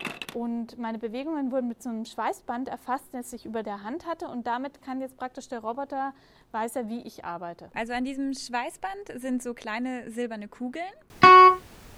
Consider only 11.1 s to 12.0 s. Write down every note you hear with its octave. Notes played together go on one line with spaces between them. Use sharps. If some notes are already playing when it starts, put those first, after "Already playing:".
F#4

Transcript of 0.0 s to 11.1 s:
und meine Bewegungen wurden mit so einem Schweißband erfasst, das ich über der Hand hatte und damit kann jetzt praktisch der Roboter weiß er, wie ich arbeite. Also an diesem Schweißband sind so kleine silberne Kugeln,